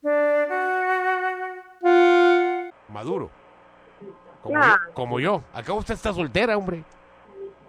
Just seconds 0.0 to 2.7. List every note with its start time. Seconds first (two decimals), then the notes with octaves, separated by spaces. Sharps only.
0.03 D4
0.49 F#4
1.84 F4 F#5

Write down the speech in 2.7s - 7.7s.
maduro. Como, Nah. yo, como yo. Acá usted está soltera, hombre.